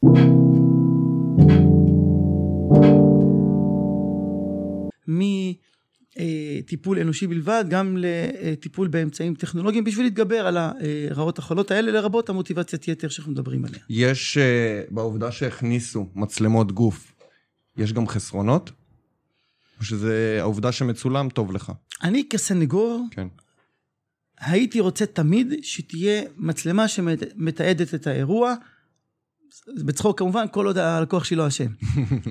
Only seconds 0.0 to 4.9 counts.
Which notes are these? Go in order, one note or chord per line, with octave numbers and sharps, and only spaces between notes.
C3 E3 A#3 E4
F2 D3 G3
D3 G3 A#3 D4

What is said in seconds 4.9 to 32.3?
מטיפול אנושי בלבד, גם לטיפול באמצעים טכנולוגיים, בשביל להתגבר על הרעות החולות האלה, לרבות המוטיבציית יתר שאנחנו מדברים עליה. יש, בעובדה שהכניסו מצלמות גוף, יש גם חסרונות? או שזה העובדה שמצולם טוב לך? אני כסנגור, כן. הייתי רוצה תמיד שתהיה מצלמה שמתעדת את האירוע, בצחוק כמובן, כל עוד הלקוח שלי לא אשם.